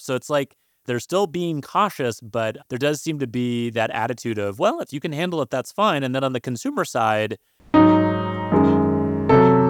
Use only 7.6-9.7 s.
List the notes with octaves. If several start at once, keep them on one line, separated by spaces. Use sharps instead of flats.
G#2 F#3 D#4
F#2 D#3 G#3
C3 F#3 A4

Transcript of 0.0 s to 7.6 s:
So it's like they're still being cautious, but there does seem to be that attitude of, well, if you can handle it, that's fine. And then on the consumer side,